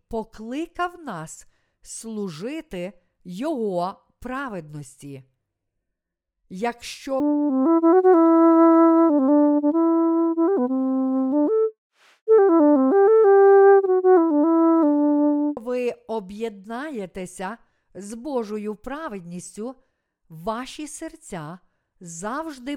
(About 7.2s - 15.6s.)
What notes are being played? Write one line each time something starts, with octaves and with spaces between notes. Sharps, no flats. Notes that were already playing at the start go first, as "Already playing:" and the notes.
Already playing: D4
C4
E4
E4
F#4
F#4
E4
D4
C4
D4
D4
E4
E4
G4
B3
C4
D4
A4
A4
G4
E4
D4
C4
G4
A4
G4
G4
F#4
F#4
E4
D4
E4
D4